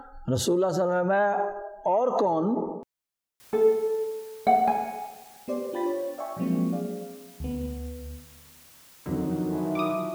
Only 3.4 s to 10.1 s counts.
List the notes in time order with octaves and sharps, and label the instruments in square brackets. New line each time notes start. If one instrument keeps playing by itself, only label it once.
[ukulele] A4
F#5
G#5
[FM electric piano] B3 G4 C5 D5
D4 F4 G5 B5 A6 B6
C#5
D5 E5 F5 G5 G#5 C#6
F3 F#3 G#3 A#3 C4 D4
G#4 D5 F5
D2 B3
[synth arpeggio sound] F2 D3 [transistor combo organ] D#3 F#3
[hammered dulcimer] E3 F3 C#6
[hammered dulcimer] F3 E4 [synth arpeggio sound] D6 D#6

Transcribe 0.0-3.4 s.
رسول اللہ صلی اللہ علیہ وسلم اور کون؟